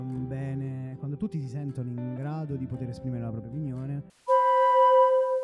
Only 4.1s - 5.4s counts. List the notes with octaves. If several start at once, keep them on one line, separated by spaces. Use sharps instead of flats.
C5 B5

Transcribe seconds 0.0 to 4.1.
un bene, quando tutti si sentono in grado di poter esprimere la propria opinione,